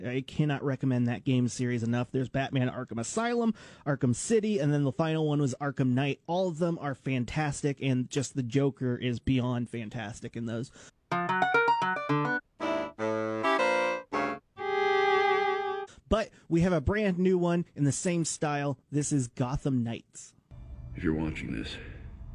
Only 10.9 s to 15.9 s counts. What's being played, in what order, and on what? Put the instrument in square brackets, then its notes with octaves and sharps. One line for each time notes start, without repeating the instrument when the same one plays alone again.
[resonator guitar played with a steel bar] F3
F#3
F#5
A#4
A#5
F#3
D5
D3
B3
[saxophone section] D#2 G#2 D4 E4
A2
C#4 E4 G4
F3 A#3 D4 B4 C5
D2 G2 C#3 A3 C#5 F5
[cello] G4 G#4